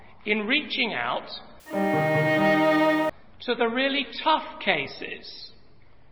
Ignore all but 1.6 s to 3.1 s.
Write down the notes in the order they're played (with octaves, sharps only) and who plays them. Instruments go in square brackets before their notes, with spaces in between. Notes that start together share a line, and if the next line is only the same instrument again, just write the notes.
[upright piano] G3 [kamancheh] D#4
[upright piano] D#3
D#3
G3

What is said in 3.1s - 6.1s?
to the really tough cases.